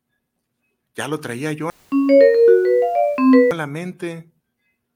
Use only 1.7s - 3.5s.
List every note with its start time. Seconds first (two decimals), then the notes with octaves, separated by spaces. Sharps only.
1.92 C#4
2.09 C#5
2.21 A#4
2.34 A#4
2.48 F#4
2.65 B4
2.82 F5
2.95 D5
3.18 C4
3.33 B4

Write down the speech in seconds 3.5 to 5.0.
en la mente?